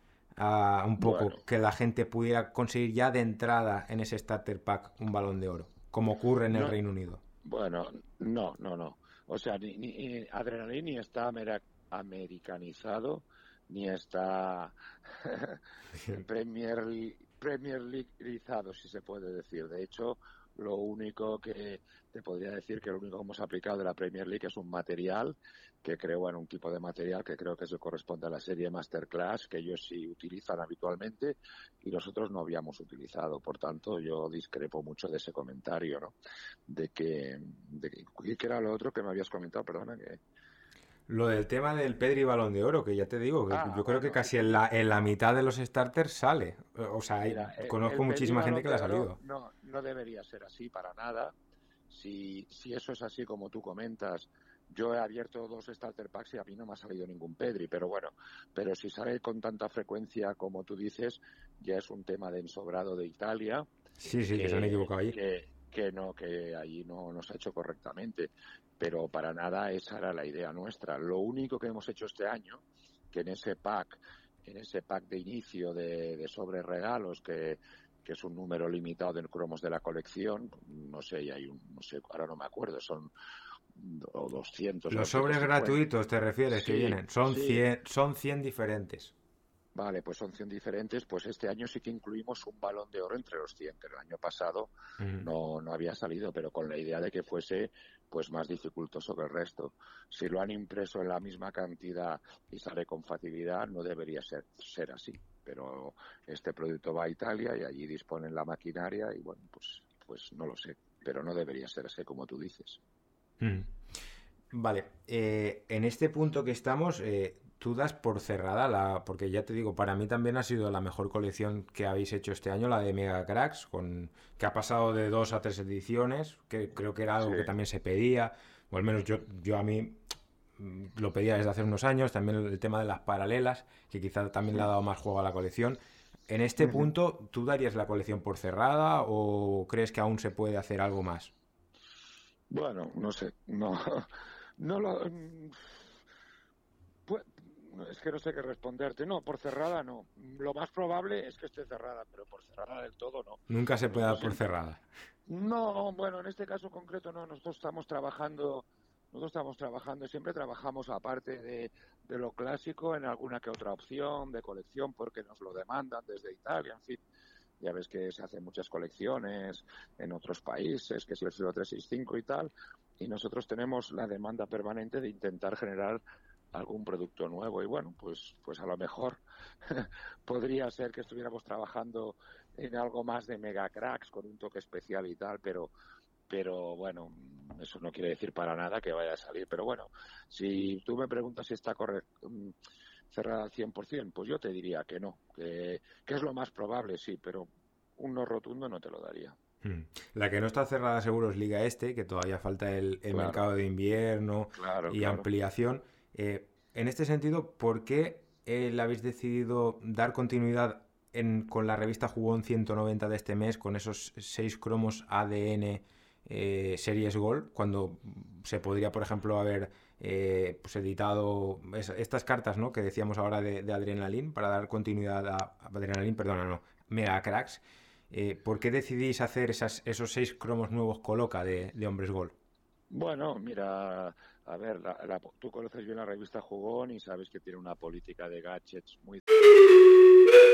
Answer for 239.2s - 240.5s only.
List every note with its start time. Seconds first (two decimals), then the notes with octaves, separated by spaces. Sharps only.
239.29 A4
239.42 G#4
239.55 G4
239.68 F#4
240.27 A#4
240.31 B4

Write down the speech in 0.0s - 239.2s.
a un poco que la gente pudiera conseguir ya de entrada en ese starter pack un balón de oro, como ocurre en el Reino Unido? Bueno, no, no, no. O sea, ni, ni Adrenalin ni está americanizado, ni está Premier, Premier Leagueizado, si se puede decir. De hecho, lo único que te podría decir que lo único que hemos aplicado de la Premier League es un material que creo, en un tipo de material que creo que eso corresponde a la serie Masterclass, que ellos sí utilizan habitualmente y nosotros no habíamos utilizado. Por tanto, yo discrepo mucho de ese comentario, ¿no? De que, de ¿qué era lo otro que me habías comentado? Perdona que lo del tema del Pedri Balón de Oro, que ya te digo, que ah, yo creo que casi en la, en la mitad de los starters sale. O sea, conozco muchísima gente que le ha salido. No, no debería ser así para nada. Si, si eso es así como tú comentas, yo he abierto dos starter packs y a mí no me ha salido ningún Pedri, pero bueno, pero si sale con tanta frecuencia como tú dices, ya es un tema de ensobrado de Italia. Sí, sí, que, se han equivocado ahí. Que, no, que allí no nos ha hecho correctamente pero para nada esa era la idea nuestra. Lo único que hemos hecho este año, que en ese pack, en ese pack de inicio de, sobre regalos, que, es un número limitado de cromos de la colección, no sé, y hay un, no sé, ahora no me acuerdo, son o 200. Los sobres gratuitos te refieres que vienen, son, 100, son 100 diferentes. Vale, pues son 100 diferentes. Pues este año sí que incluimos un balón de oro entre los 100, que el año pasado no, no había salido, pero con la idea de que fuese pues más dificultoso que el resto. Si lo han impreso en la misma cantidad y sale con facilidad, no debería ser, ser así. Pero este producto va a Italia y allí disponen la maquinaria y bueno, pues, pues no lo sé. Pero no debería ser así como tú dices. Vale, eh, en este punto que estamos, eh, tú das por cerrada la, porque ya te digo, para mí también ha sido la mejor colección que habéis hecho este año, la de Mega Cracks, con, que ha pasado de dos a tres ediciones, que creo que era algo que también se pedía, o al menos yo, yo a mí mm, lo pedía desde hace unos años, también el, tema de las paralelas, que quizá también le ha dado más juego a la colección. En este punto, ¿tú darías la colección por cerrada o crees que aún se puede hacer algo más? Bueno, no sé, no, no lo... Es que no sé qué responderte. No, por cerrada no. Lo más probable es que esté cerrada, pero por cerrada del todo no. Nunca se puede dar por cerrada. No, bueno, en este caso concreto no. Nosotros estamos trabajando, nosotros estamos trabajando, siempre trabajamos aparte de, de lo clásico en alguna que otra opción de colección porque nos lo demandan desde Italia, en fin. Ya ves que se hacen muchas colecciones en otros países, que es el 365 y tal, y nosotros tenemos la demanda permanente de intentar generar algún producto nuevo y bueno pues pues a lo mejor podría ser que estuviéramos trabajando en algo más de mega cracks con un toque especial y tal pero pero bueno eso no quiere decir para nada que vaya a salir pero bueno si tú me preguntas si está correcto mm, cerrada al 100% pues yo te diría que no que, que es lo más probable sí pero un no rotundo no te lo daría hmm. la que no está cerrada seguro es Liga Este, que todavía falta el, mercado de invierno y ampliación. Eh, en este sentido, ¿por qué eh, habéis decidido dar continuidad con la revista Jugón 190 de este mes, con esos seis cromos ADN eh, Series Gold, cuando se podría, por ejemplo, haber pues editado estas cartas ¿no? que decíamos ahora de, Adrenaline para dar continuidad a, Adrenaline, perdona, no, Mega Cracks? Eh, ¿Por qué decidís hacer esos seis cromos nuevos coloca de, Hombres Gol? Bueno, mira, a ver, tú conoces bien la revista Jugón y sabes que tiene una política de gadgets muy